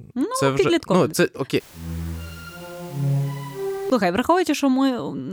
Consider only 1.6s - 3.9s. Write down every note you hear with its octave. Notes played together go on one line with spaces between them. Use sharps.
E2
F6
F3
C#3
B5
G4